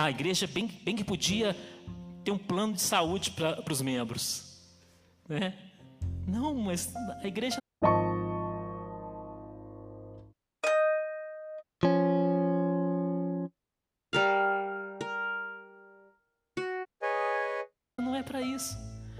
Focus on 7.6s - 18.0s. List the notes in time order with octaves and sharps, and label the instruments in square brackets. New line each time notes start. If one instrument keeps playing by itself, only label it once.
[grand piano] G#1 F3 D#5 A5 C#6
[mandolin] D#5 G6
[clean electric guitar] F3 C#4
[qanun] G3 A#4 F5
A#4
F#4
[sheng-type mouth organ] G#4 B4 C#5 D#5 G#5